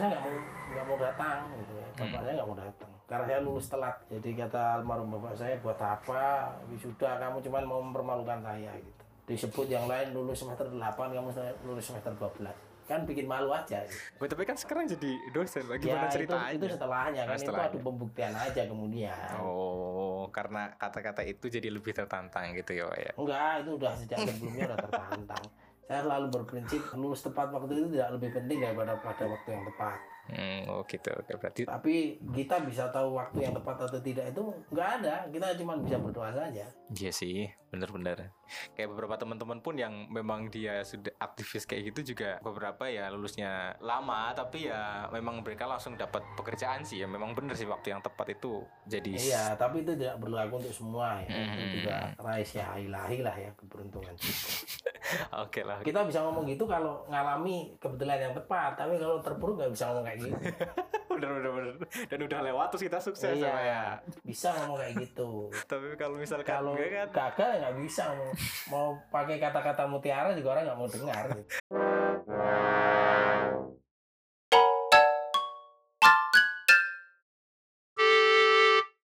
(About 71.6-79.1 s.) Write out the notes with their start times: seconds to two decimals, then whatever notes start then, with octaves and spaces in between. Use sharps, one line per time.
71.72 F2 G3 D#4 B4
72.29 C2 G#2
74.52 A#4 C#5 F#5 G#5 A#5 B5
74.92 D5 F#5 A5 E6 G#6
75.34 C#6
76.02 A5 C6 D6 F6 A6
76.34 F#6 G#6 F#7
76.68 F6 G6 A6 D#7 E7
77.98 G4 A4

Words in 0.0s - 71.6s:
saya nggak mau nggak mau datang gitu ya bapaknya nggak mau datang karena saya lulus telat jadi kata almarhum bapak saya buat apa wisuda kamu cuman mau mempermalukan saya gitu disebut yang lain lulus semester 8 kamu lulus semester 12 kan bikin malu aja gitu. Tapi kan sekarang jadi dosen bagaimana ya, ceritanya itu, itu setelahnya kan setelahnya. itu adu pembuktian aja kemudian Oh, karena kata-kata itu jadi lebih tertantang gitu ya, ya. Enggak, itu udah sejak sebelumnya udah tertantang. Saya selalu berprinsip lulus tepat waktu itu tidak lebih penting daripada pada waktu yang tepat. Hmm, oh gitu. Oke, berarti Tapi kita bisa tahu waktu yang tepat atau tidak itu nggak ada. Kita cuma bisa berdoa saja. Iya sih, bener-bener. Kayak beberapa teman-teman pun yang memang dia sudah aktivis kayak gitu juga beberapa ya lulusnya lama, tapi ya memang mereka langsung dapat pekerjaan sih. Ya memang bener sih waktu yang tepat itu jadi. Iya, tapi itu tidak berlaku untuk semua ya. Itu Hmm. juga rahasia ilahi lah ya keberuntungan. Oke lah. Kita bisa ngomong gitu kalau ngalami kebetulan yang tepat, tapi kalau terpuruk nggak bisa ngomong kayak gitu. bener, bener, bener. Dan udah lewat terus kita sukses sama ya. iya, bisa ngomong kayak gitu. Tapi kalau misalkan kalau kan. gagal nggak bisa mau, mau pakai kata-kata mutiara juga orang nggak mau dengar gitu.